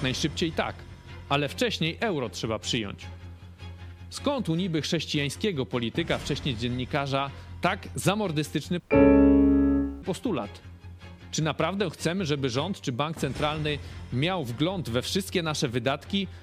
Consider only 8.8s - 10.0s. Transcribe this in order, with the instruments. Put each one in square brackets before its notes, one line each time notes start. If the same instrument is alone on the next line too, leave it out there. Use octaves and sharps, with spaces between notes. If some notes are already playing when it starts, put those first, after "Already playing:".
[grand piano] C#2 C#3 C#4 A4 D7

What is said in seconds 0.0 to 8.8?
najszybciej tak, ale wcześniej euro trzeba przyjąć. Skąd u niby chrześcijańskiego polityka, wcześniej dziennikarza, tak zamordystyczny